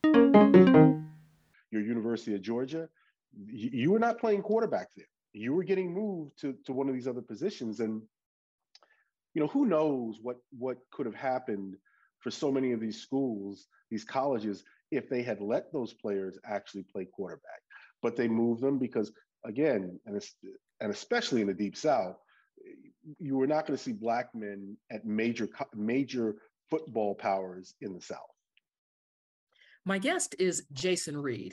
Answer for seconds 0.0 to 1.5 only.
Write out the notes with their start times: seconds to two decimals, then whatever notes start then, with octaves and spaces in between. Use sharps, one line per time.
0.04 D#4
0.14 A#3 C#4
0.34 G#3
0.41 C#4
0.54 F#3
0.67 C4
0.74 D#3